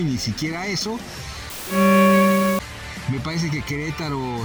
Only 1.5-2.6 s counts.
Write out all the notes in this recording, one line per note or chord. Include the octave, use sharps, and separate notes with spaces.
G3 C#5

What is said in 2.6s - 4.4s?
Me parece que Querétaro